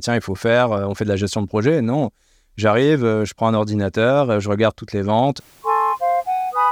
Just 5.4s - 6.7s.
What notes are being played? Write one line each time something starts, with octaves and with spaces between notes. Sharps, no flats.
A4 G#5 C6 C#6
C5 F5
F#5 G#5
B4 G#5 B5 D#6